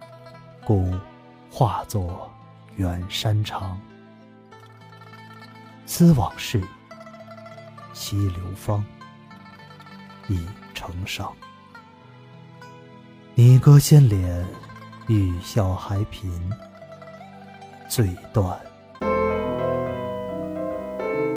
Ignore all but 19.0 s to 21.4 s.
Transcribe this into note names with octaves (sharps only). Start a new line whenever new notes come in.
E1 A4 C5
B4 D#5
E2 B2
C5 E5
G1 B4 D#5
F#2 D#3 E5
D#5
C5 E5
C2 B4 D#5
A4 C5
C3 D#3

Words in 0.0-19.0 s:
故化作远山长。思往事，西流芳，已成伤。你歌先怜，欲笑还颦，醉断。